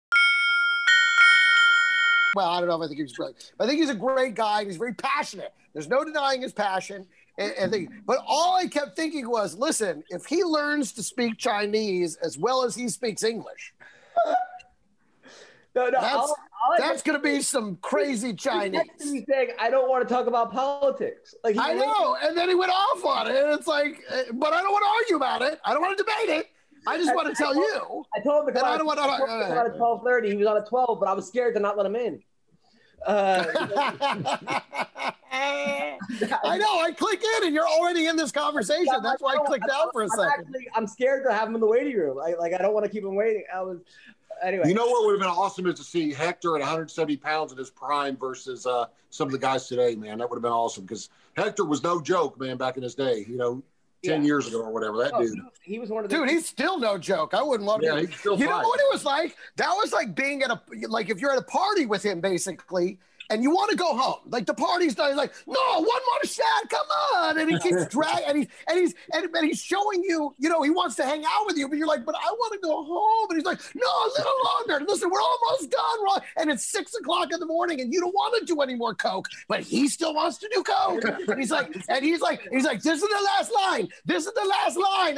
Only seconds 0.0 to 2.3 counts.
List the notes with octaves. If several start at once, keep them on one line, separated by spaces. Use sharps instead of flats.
F6 C#7
F#6 A#6 G7
F6 C#7
G7